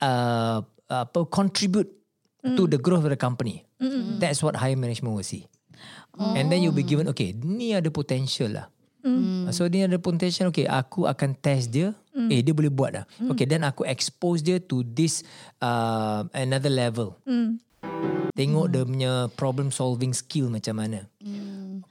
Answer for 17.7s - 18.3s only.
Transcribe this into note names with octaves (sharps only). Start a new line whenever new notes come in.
E3 G3
D3 F#3